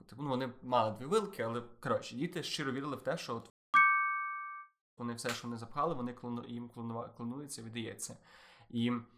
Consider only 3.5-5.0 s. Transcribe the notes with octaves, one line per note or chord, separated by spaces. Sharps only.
D6 G6 C#7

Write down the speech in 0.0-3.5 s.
Типу, ну вони мали дві вилки, але коротше, діти щиро вірили в те, що от